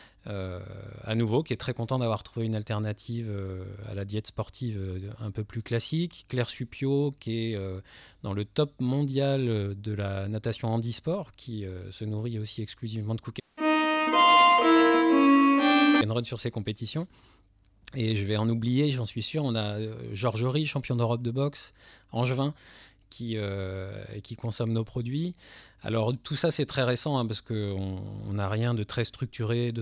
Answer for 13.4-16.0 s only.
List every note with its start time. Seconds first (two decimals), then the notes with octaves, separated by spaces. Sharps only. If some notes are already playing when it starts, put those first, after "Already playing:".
13.60 D#4
14.13 F5 C6
14.60 E4 A#4
15.11 C#4
15.60 D4 G5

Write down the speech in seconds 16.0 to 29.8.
and run sur ses compétitions. Et je vais en oublier, j'en suis sûr. On a Georges Ry, champion d'Europe de boxe, Angevin, qui, euh, qui consomment nos produits. Alors tout ça c'est très récent hein, parce qu'on n'a rien de très structuré, de